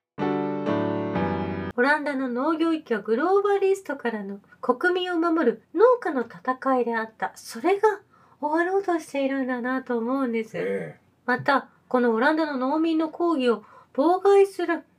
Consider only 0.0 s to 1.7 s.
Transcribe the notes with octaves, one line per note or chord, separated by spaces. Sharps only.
D3 G3 D4 F#4 A4
A2 F#3 A3 D4
F#2 E3 G3 B3